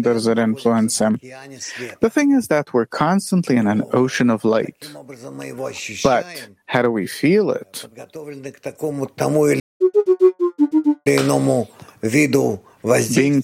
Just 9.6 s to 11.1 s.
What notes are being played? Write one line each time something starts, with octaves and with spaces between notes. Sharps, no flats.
F#4
G#4
F#4
F#4
F4
D4
D#4
D4